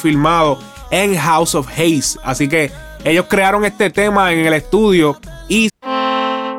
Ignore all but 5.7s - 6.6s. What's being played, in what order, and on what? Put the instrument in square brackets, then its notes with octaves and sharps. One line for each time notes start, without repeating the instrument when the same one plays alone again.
[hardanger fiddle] A3 C4